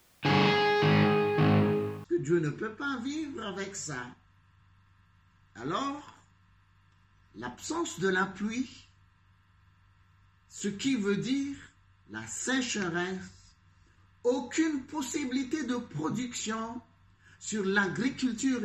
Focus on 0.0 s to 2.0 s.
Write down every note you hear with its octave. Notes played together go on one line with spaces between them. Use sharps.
G2 D3 G#4
G#2 D#3
G#2 D#3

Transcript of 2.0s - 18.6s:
que Dieu ne peut pas vivre avec ça. Alors, l'absence de la pluie, ce qui veut dire la sécheresse, aucune possibilité de production sur l'agriculture